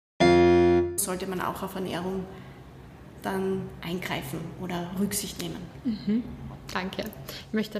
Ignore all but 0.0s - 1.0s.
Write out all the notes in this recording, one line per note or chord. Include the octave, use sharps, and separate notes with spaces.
F2 F5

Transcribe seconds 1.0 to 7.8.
sollte man auch auf Ernährung dann eingreifen oder Rücksicht nehmen. Mhm. Danke. Ich möchte